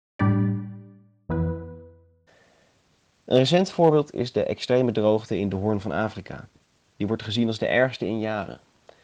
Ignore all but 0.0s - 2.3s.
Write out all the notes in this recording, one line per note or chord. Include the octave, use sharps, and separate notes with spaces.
A2 G3 D4 G4 D5
F2 E3 B3 E4 B4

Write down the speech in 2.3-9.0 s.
Een recent voorbeeld is de extreme droogte in de Hoorn van Afrika. Die wordt gezien als de ergste in jaren.